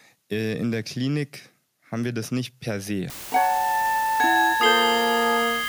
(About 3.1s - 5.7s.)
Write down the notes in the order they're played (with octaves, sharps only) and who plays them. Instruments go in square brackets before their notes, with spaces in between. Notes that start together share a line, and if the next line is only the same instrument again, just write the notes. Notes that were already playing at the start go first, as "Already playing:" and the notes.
[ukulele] C#5 F#5 A#5 [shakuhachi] A5
[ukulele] E4 F#5 [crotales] G#6
[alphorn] A#3 [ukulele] F4 A4 C5 [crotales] D#6 C7 G7